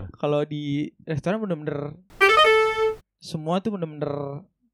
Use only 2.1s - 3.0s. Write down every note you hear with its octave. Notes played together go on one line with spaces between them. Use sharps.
G4
A4
D#5
A4